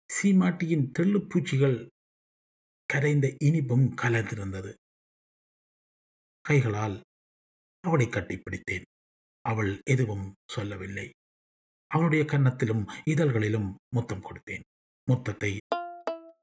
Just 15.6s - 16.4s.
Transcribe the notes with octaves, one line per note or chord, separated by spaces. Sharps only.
F4
E4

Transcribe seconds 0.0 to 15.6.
சீமாட்டியின் தெள்ளுப்பூச்சிகள் கரைந்த இனிப்பும் கலந்திருந்தது. கைகளால் அவளை கட்டிப்பிடித்தேன். அவள் எதுவும் சொல்லவில்லை. அவளுடைய கன்னத்திலும் இதழ்களிலும் முத்தம் கொடுத்தேன். முத்தத்தை